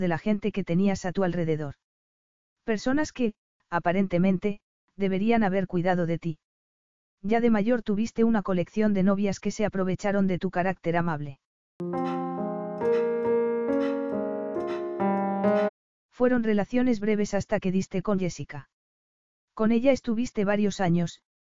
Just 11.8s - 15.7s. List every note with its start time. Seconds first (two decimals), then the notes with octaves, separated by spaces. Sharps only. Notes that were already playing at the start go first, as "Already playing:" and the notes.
Already playing: F3
11.93 C4
12.38 G#3
12.81 A#3
13.25 A#3
13.68 C#4
14.12 G#3
14.56 F4
15.00 G3
15.44 G#3